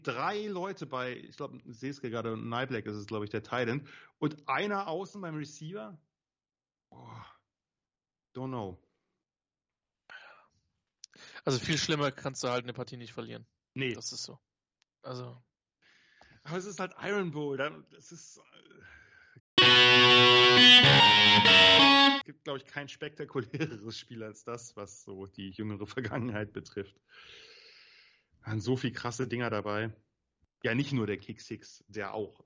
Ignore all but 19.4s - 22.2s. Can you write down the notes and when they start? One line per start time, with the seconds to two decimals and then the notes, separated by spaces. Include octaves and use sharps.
19.58 F#4 B4
20.57 B3
20.84 C#2
21.00 G#2 A#5
21.46 A#4 E5
21.79 C#4